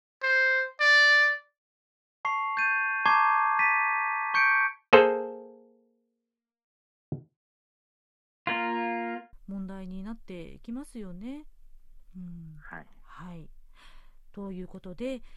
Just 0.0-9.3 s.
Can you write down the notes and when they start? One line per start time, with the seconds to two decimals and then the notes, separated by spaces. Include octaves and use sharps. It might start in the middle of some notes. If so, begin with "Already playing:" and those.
0.23 C5
0.80 D5
2.25 A5 C#6 C7 F7
2.57 G6 A6 D#7
3.06 A5 A#5 C#6 D6 G#6 C7
3.59 A6 B6 D#7
4.34 C#6 G6 C#7 D7
4.93 A#3 G#4 A4 C5
8.47 A#3 F4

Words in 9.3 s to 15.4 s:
問題になっていきますよね。うん。はい。はい。ということで、